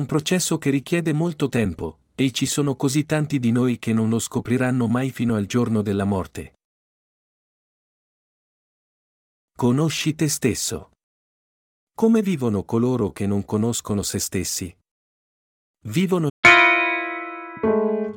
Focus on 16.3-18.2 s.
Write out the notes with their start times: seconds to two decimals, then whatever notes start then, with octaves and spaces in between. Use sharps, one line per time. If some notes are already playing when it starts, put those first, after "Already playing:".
16.45 E4 F4 B4 D#5 C#7 D7
17.63 G#3 A3